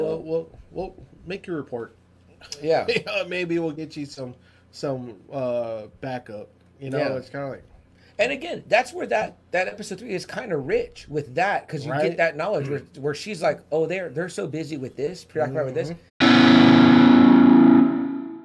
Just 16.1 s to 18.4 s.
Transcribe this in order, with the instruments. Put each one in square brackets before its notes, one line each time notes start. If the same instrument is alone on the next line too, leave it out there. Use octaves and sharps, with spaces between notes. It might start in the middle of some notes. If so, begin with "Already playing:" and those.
[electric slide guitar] B3 C#4 E4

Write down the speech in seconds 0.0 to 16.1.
well, well, well, make your report. yeah, Maybe we'll get you some some uh, backup. You know, Yeah. it's kind of like and again, that's where that that episode three is kind of rich with that because you Right. get that knowledge where, where she's like, oh, they're they're so busy with this, preoccupied with Mm-hmm. this.